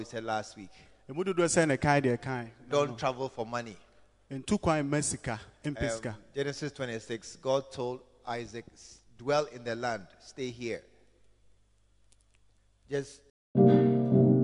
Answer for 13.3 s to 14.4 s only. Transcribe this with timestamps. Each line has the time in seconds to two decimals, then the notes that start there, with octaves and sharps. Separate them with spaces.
13.55 C3 G3 A#3 D#4
14.12 C3 G3 A#3 D#4